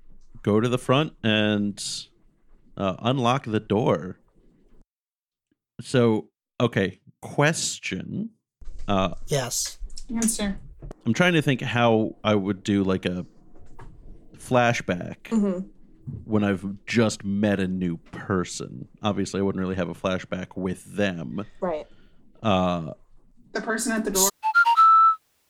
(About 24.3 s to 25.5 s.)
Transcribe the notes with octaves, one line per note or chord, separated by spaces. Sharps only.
A5
F6
A#5
E6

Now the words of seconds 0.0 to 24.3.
go to the front and uh, unlock the door. So, okay, question. Uh, Yes. Answer. I'm trying to think how I would do like a flashback Mm-hmm. when I've just met a new person. Obviously, I wouldn't really have a flashback with them. Right. Uh, The person at the door.